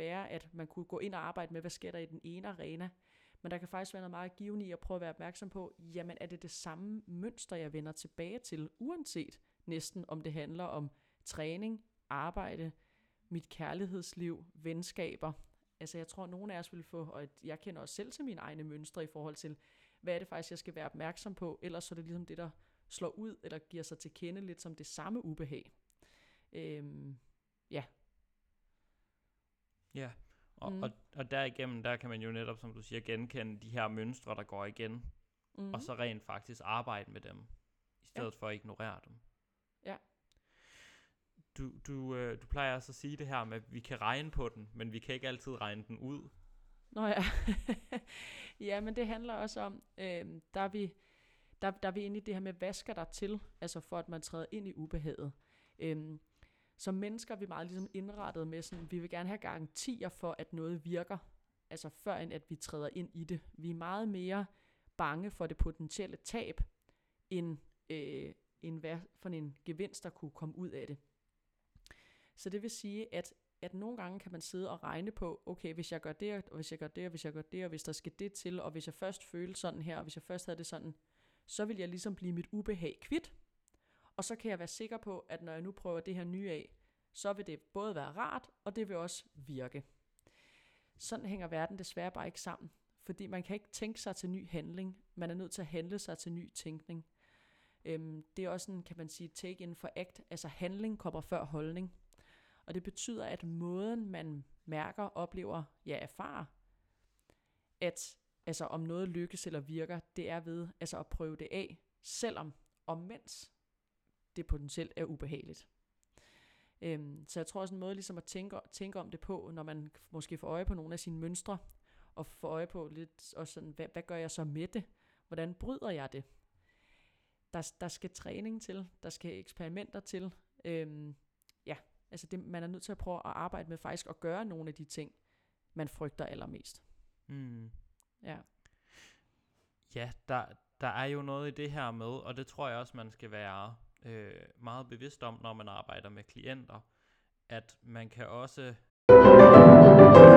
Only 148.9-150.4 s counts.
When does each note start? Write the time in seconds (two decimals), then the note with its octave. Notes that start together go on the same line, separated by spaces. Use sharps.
149.09 C2 B4
149.24 B2 G3 C5
149.39 E1 D5
149.54 E2 D3 F3 B3 E5
149.69 E2
149.84 D3 G3
149.99 G2 D5
150.15 E3 B3 C5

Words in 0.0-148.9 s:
være, at man kunne gå ind og arbejde med, hvad sker der i den ene arena, men der kan faktisk være noget meget givende i at prøve at være opmærksom på, jamen er det det samme mønster, jeg vender tilbage til, uanset næsten om det handler om træning, arbejde, mit kærlighedsliv, venskaber. Altså jeg tror, at nogen af os vil få, og jeg kender også selv til mine egne mønstre i forhold til, hvad er det faktisk, jeg skal være opmærksom på, ellers så er det ligesom det, der slår ud, eller giver sig til kende lidt som det samme ubehag. Øhm, ja. Ja, og, mm. og, og derigennem, der kan man jo netop, som du siger, genkende de her mønstre, der går igen, mm. og så rent faktisk arbejde med dem, i stedet ja. for at ignorere dem. Ja. Du, du, øh, du plejer altså at sige det her med, at vi kan regne på den, men vi kan ikke altid regne den ud. Nå ja. ja, men det handler også om, øh, der, er vi, der, der er vi inde i det her med, hvad skal der til, altså for at man træder ind i ubehaget. Øh, som mennesker er vi meget ligesom indrettet med sådan, vi vil gerne have garantier for, at noget virker, altså før end at vi træder ind i det. Vi er meget mere bange for det potentielle tab, end, øh, end hvad for en gevinst, der kunne komme ud af det. Så det vil sige, at, at nogle gange kan man sidde og regne på, okay, hvis jeg gør det, og hvis jeg gør det, og hvis jeg gør det, og hvis der skal det til, og hvis jeg først føler sådan her, og hvis jeg først havde det sådan, så vil jeg ligesom blive mit ubehag kvidt, og så kan jeg være sikker på, at når jeg nu prøver det her nye af, så vil det både være rart, og det vil også virke. Sådan hænger verden desværre bare ikke sammen, fordi man kan ikke tænke sig til ny handling. Man er nødt til at handle sig til ny tænkning. Øhm, det er også en, kan man sige, take in for act, altså handling kommer før holdning. Og det betyder, at måden man mærker, oplever, ja erfarer, at altså om noget lykkes eller virker, det er ved altså at prøve det af, selvom og mens det potentielt er ubehageligt. Øhm, så jeg tror også en måde ligesom at tænke, tænke om det på, når man måske får øje på nogle af sine mønstre, og får øje på lidt, og sådan, hvad, hvad gør jeg så med det? Hvordan bryder jeg det? Der, der skal træning til, der skal eksperimenter til. Øhm, ja, altså det, man er nødt til at prøve at arbejde med faktisk at gøre nogle af de ting, man frygter allermest. Mm. Ja. Ja, der, der er jo noget i det her med, og det tror jeg også, man skal være øh, meget bevidst om, når man arbejder med klienter, at man kan også,